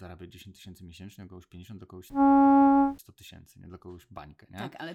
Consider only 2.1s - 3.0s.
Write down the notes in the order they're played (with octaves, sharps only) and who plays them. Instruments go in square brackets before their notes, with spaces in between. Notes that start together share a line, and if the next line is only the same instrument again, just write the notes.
[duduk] C#4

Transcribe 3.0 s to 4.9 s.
100 tysięcy, nie dla kogoś bańkę. Nie? Tak, ale